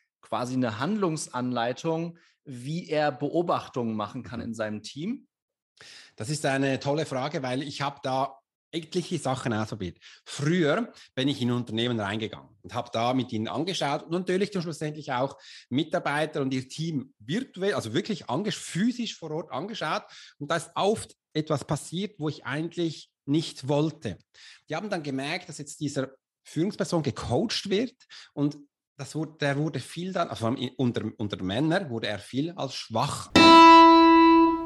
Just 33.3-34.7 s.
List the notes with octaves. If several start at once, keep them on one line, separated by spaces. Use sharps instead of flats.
E4